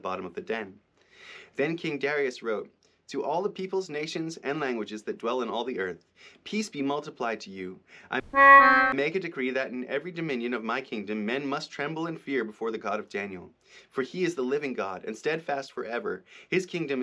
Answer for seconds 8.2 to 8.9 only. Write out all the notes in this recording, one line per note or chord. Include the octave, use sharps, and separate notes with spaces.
C#4
C4